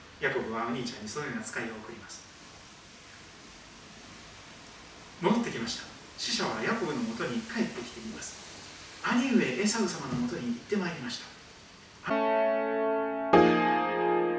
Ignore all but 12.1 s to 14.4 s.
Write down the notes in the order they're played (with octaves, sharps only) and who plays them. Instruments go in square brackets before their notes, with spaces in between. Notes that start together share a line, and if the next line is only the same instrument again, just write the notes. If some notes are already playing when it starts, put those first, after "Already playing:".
Already playing: [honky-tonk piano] A3 C#4
F3 A#3 D#4 G#4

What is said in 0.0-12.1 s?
ヤコブはお兄ちゃんにそのような使いを送ります。戻ってきました。死者はヤコブのもとに帰ってきています。兄上エサウ様のもとに行ってまいりました。